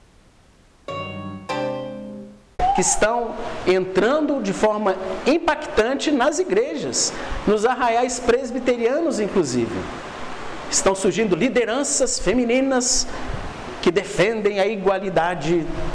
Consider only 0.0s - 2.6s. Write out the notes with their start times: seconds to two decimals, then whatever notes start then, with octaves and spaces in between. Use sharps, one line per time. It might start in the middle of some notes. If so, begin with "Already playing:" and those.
0.88 G2 D#3 F#3 C#5
1.49 C3 G#3 D4 G4 C5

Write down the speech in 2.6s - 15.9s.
que estão entrando de forma impactante nas igrejas, nos arraiais presbiterianos, inclusive. Estão surgindo lideranças femininas que defendem a igualdade,